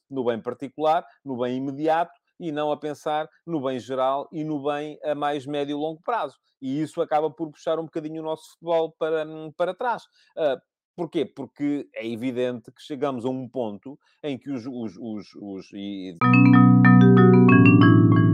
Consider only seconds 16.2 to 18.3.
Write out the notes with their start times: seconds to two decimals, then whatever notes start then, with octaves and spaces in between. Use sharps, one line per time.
16.21 B2 F#3 B3
16.34 C#4
16.45 B3
16.53 B2 F#3
16.85 B2 F#3 B3
17.01 G4
17.17 B2 F#3 F#4
17.34 B3
17.48 A2 E3 C#4
17.66 D4
17.81 A2 E3 E4
18.12 A2 E3